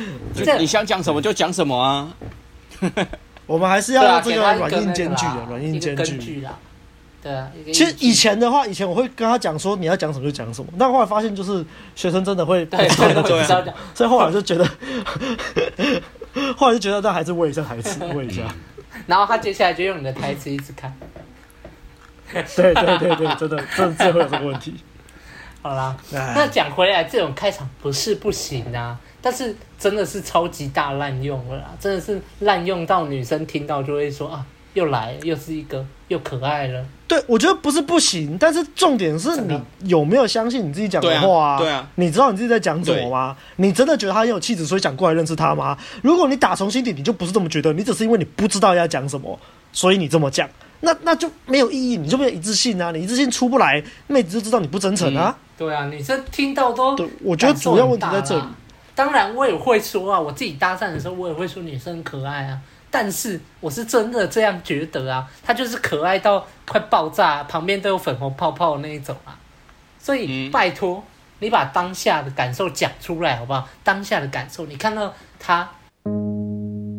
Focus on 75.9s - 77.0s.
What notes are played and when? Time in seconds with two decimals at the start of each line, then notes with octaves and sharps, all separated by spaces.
76.06 G#2 G#3